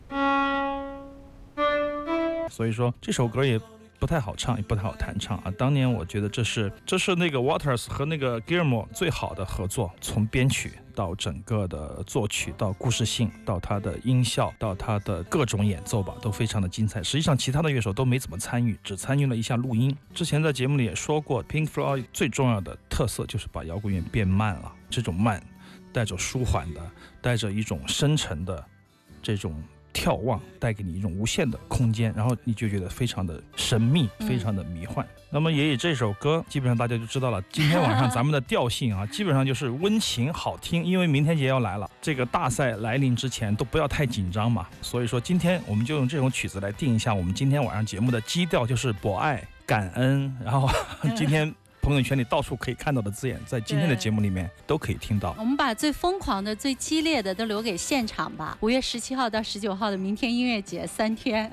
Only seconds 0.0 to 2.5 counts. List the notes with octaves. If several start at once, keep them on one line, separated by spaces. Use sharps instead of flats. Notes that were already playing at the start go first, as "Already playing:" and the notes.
C#4
D4
E4